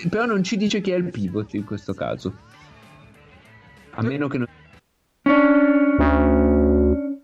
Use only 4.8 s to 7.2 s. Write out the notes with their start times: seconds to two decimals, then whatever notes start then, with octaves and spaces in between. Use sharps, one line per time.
5.26 C#4 D4
5.99 D2